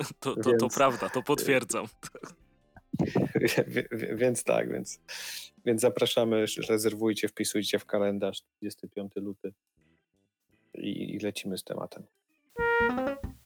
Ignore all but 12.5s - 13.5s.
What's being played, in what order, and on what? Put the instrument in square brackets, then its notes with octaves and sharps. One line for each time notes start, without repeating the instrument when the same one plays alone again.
[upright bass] D4 [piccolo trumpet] A#4
[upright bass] A#3
B3
C4
C#4
C4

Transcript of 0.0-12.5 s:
to, to, więc, to, prawda, to potwierdzam. więc tak, więc, więc zapraszamy, rezerwujcie, wpisujcie w kalendarz 25 luty i, i lecimy z tematem.